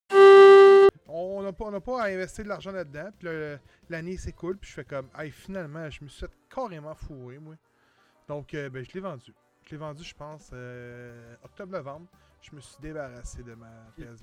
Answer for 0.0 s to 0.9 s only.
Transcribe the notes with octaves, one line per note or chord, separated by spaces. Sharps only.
G4